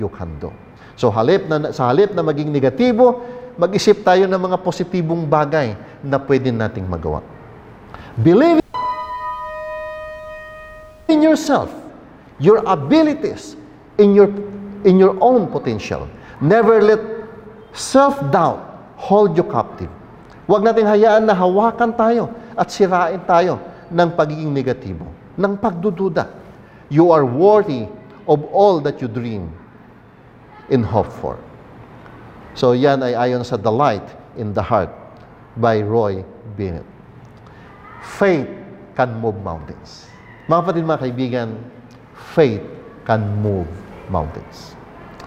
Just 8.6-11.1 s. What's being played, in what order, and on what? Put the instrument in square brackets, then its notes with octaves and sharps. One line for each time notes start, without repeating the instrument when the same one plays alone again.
[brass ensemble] D#5 [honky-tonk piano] B5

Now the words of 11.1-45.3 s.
in yourself, your abilities, in your, in your own potential. Never let self-doubt hold you captive. Huwag natin hayaan na hawakan tayo at sirain tayo ng pagiging negatibo, ng pagdududa. You are worthy of all that you dream and hope for. So yan ay ayon sa The Light in the Heart by Roy Bennett. Faith can move mountains. Mga kapatid, mga kaibigan, faith can move mountains.